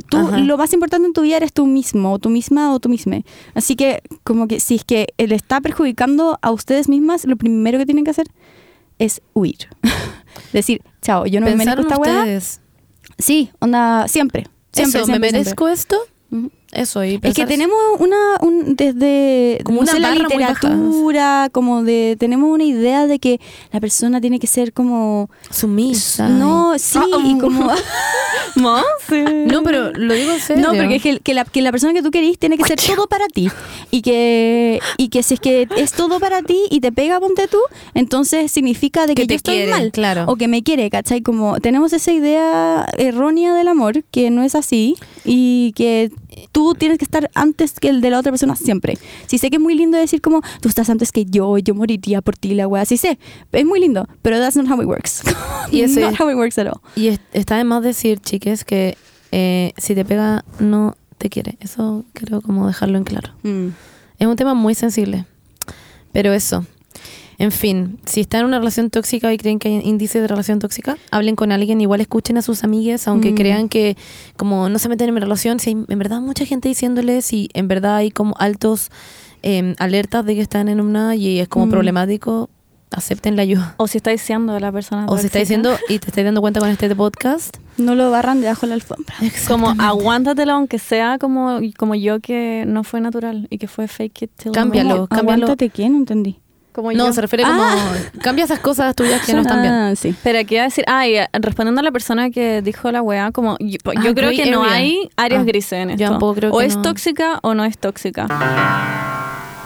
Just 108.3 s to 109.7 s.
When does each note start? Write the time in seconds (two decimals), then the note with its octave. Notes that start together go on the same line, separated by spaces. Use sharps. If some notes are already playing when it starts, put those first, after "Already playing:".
Already playing: D3
108.41 C3
108.57 G2